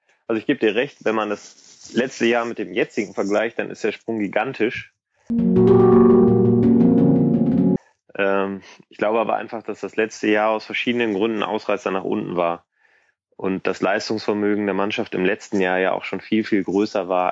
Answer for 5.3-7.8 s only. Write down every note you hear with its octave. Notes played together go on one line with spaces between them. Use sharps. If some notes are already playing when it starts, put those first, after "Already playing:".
Already playing: A#3
F#3
A#2 F#4
G4
A#2
F#4
A#3
G3
A#2
A#2
A#3 C#4
F3 C4
D3 C#4
D3
A3 B3
C4
F#3
C#4